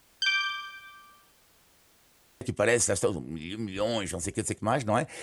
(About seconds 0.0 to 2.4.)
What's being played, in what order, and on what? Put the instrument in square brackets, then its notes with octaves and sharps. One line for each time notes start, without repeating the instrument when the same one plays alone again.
[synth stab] D6 G6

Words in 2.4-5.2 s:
Que parece hasta milhões, não sei o que, não sei que mais, não é?